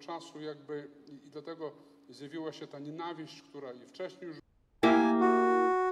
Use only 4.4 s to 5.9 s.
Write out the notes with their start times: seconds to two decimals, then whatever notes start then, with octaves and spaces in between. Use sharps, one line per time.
4.83 A#3 E4 G4 G#5
5.21 F#4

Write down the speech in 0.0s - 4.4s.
czasu jakby, i, i dlatego zjawiła się ta nienawiść, która i wcześniej już